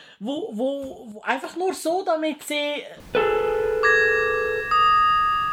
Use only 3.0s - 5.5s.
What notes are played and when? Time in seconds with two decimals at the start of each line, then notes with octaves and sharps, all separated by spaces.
3.15 G#4 A4 B4
3.83 D6 G#6 A#6
4.71 D#6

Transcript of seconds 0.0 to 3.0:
wo, wo, wo einfach nur so, damit sie,